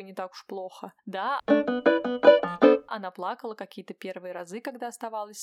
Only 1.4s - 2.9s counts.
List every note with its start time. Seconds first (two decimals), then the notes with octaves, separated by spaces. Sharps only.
1.48 A3 D4
1.68 B3
1.86 E4 B4 D5
2.04 B3
2.23 E4 B4 D5
2.43 F3
2.62 B3 D4 A4 C5